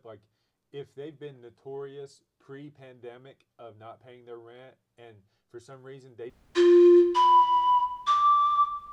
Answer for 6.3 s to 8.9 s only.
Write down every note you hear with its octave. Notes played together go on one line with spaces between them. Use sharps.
F4
B5
D6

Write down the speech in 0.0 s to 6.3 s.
Like, if they've been notorious pre-pandemic of not paying their rent, and for some reason they